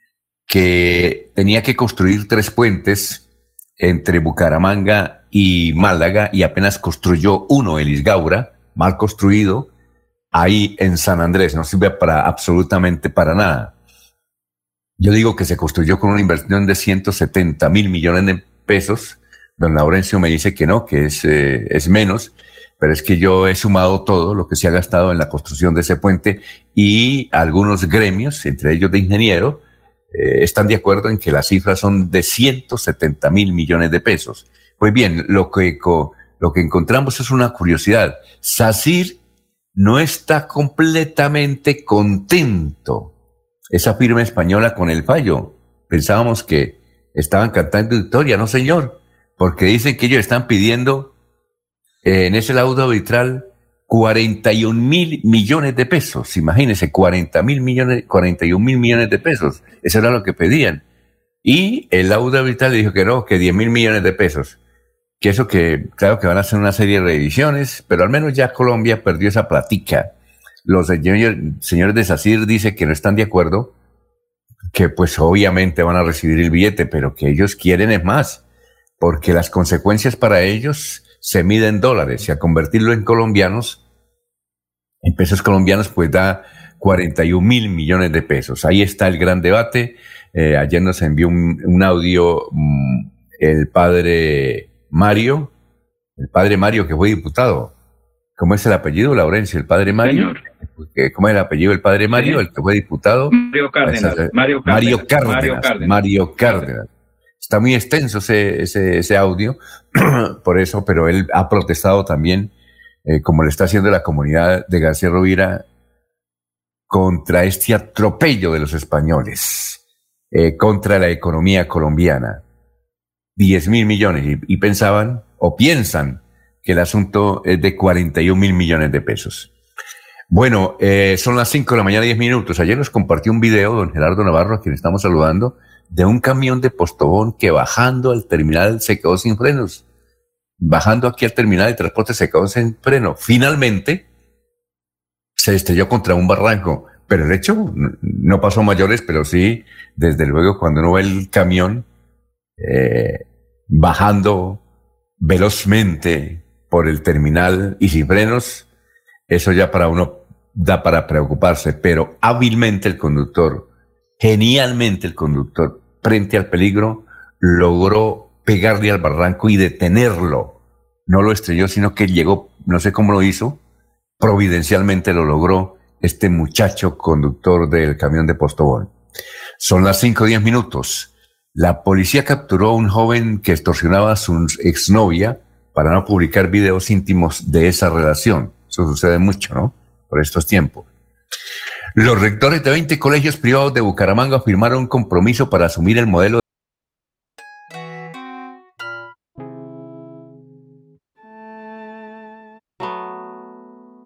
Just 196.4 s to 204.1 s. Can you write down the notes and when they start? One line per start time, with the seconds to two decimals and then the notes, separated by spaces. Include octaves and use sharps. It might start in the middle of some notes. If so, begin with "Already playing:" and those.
197.38 G#5
197.71 E3 F#4 E5
198.14 C4 F#4
198.79 A#2 B5 F6
199.38 C3 D#3 C4 E4 G#4
201.20 A3 A5
202.80 F#3 A3 B3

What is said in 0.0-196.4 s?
que tenía que construir tres puentes entre Bucaramanga y Málaga y apenas construyó uno, el Isgaura, mal construido, ahí en San Andrés, no sirve para absolutamente para nada. Yo digo que se construyó con una inversión de 170 mil millones de pesos. Don Laurencio me dice que no, que es, eh, es menos, pero es que yo he sumado todo lo que se ha gastado en la construcción de ese puente y algunos gremios, entre ellos de ingeniero, eh, están de acuerdo en que las cifras son de 170 mil millones de pesos. Pues bien, lo que, lo que encontramos es una curiosidad. SACIR no está completamente contento, esa firma española, con el fallo. Pensábamos que estaban cantando victoria, no señor, porque dicen que ellos están pidiendo eh, en ese laudo arbitral 41 mil millones de pesos. Imagínense, 40 mil millones, 41 mil millones de pesos. Eso era lo que pedían. Y el laudo arbitral dijo que no, que 10 mil millones de pesos que eso que, claro que van a hacer una serie de revisiones, pero al menos ya Colombia perdió esa platica. Los señores de SACIR dicen que no están de acuerdo, que pues obviamente van a recibir el billete, pero que ellos quieren es más, porque las consecuencias para ellos se miden en dólares y a convertirlo en colombianos, en pesos colombianos, pues da 41 mil millones de pesos. Ahí está el gran debate. Eh, ayer nos envió un, audio mm, el padre Mario, el padre Mario que fue diputado. ¿Cómo es el apellido, Laurencio? ¿El padre Mario? ¿Cómo es el apellido del padre Mario, el que fue diputado? Mario Cárdenas. Mario Cárdenas. Mario Cárdenas. Está muy extenso ese, ese, audio, por eso, pero él ha protestado también, eh, como le está haciendo la comunidad de García Rovira, contra este atropello de los españoles, eh, contra la economía colombiana. 10 mil millones y, pensaban o piensan que el asunto es de 41 mil millones de pesos. Bueno, eh, son las 5 de la mañana, 10 minutos. Ayer nos compartió un video, don Gerardo Navarro, a quien estamos saludando, de un camión de Postobón que bajando al terminal se quedó sin frenos. Bajando aquí al terminal de transporte se quedó sin freno. Finalmente se estrelló contra un barranco. Pero el hecho no pasó mayores, pero sí, desde luego, cuando uno ve el camión, eh, bajando velozmente por el terminal y sin frenos, eso ya para uno da para preocuparse, pero hábilmente el conductor, genialmente el conductor, frente al peligro, logró pegarle al barranco y detenerlo. No lo estrelló, sino que llegó, no sé cómo lo hizo, providencialmente lo logró este muchacho conductor del camión de Postobón. Son las cinco o diez minutos. La policía capturó a un joven que extorsionaba a su exnovia para no publicar videos íntimos de esa relación. Eso sucede mucho, ¿no? Por estos tiempos. Los rectores de 20 colegios privados de Bucaramanga firmaron un compromiso para asumir el modelo